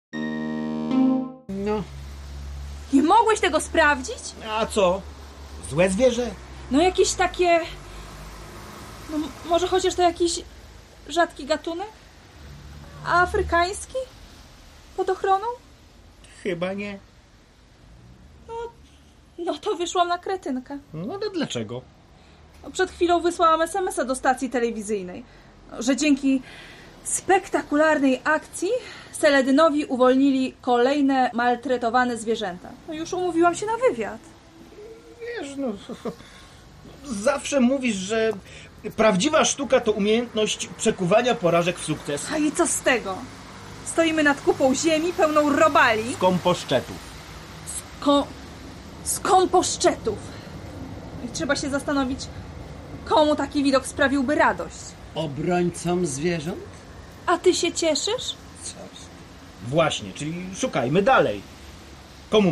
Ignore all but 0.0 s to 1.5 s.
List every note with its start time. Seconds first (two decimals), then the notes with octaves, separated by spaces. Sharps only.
0.13 D#2 A#6
0.91 C4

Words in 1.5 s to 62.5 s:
No, Nie mogłeś tego sprawdzić? A co? Złe zwierzę? No jakieś takie... No może chociaż to jakiś rzadki gatunek? A afrykański? Pod ochroną? Chyba nie. No to wyszłam na kretynkę. No ale dlaczego? No, Przed chwilą wysłałam SMS-a do stacji telewizyjnej, no, że dzięki spektakularnej akcji Seledynowi uwolnili kolejne maltretowane zwierzęta. No już umówiłam się na wywiad. Wiesz, no... Zawsze mówisz, że prawdziwa sztuka to umiejętność przekuwania porażek w sukces. A i co z tego? Stoimy nad kupą ziemi pełną robali, Komposzczetów. ko- z komposzczetów. I trzeba się zastanowić, komu taki widok sprawiłby radość. obrońcom zwierząt? A ty się cieszysz? Właśnie, czyli szukajmy dalej. Komu